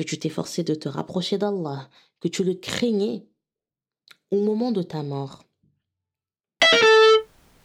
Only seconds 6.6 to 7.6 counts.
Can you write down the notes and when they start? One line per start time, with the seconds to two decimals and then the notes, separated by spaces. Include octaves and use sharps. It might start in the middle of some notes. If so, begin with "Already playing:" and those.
6.63 E5
6.73 A#4
6.82 A4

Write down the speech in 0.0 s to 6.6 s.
tu t'efforçais de te rapprocher d'Allah, que tu le craignais, au moment de ta mort,